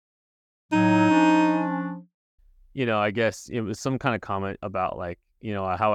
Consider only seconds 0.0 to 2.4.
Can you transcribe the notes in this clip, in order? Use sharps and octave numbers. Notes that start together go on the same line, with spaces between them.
A2 F#3 D#4
F3 C#4 D4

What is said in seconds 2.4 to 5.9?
you know, I guess it was some kind of comment about like, you know, how